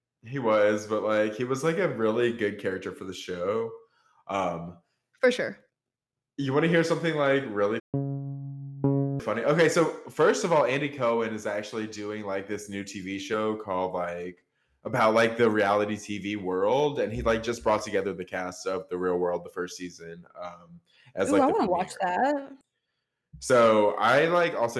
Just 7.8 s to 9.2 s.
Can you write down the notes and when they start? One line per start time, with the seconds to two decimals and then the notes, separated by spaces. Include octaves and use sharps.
7.94 C#3
8.84 C#3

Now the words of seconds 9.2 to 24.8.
funny? Okay, so first of all, Andy Cohen is actually doing like this new TV show called like about like the reality TV world, and he like just brought together the cast of the Real World the first season. Um, as Ooh, like I want to watch that. So I like also